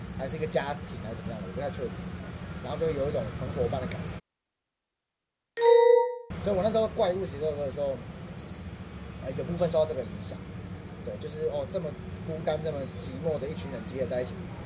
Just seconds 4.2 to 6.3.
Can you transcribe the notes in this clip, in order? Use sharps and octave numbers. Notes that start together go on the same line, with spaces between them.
A#4 B4 A#5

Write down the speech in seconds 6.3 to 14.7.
所以我那时候怪物写这首歌的时候，呃，有部分受到这个影响。对，就是哦，这么孤单、这么寂寞的一群人集合在一起，